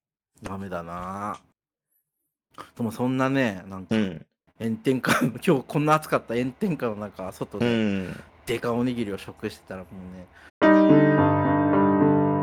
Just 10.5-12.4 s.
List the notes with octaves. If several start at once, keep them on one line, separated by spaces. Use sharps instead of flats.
G3 D#4
D3
G2
G2
G3
D3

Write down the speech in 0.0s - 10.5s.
ダメだなでもそんなね、なんかうん。炎天下の、 今日こんな暑かった炎天下の中、外うでん。デカおにぎりを食してたらもうね、